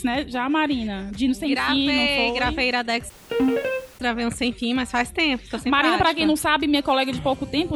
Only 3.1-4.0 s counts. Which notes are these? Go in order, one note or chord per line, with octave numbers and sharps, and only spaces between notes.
A#4
C4
A#4
C#5
C5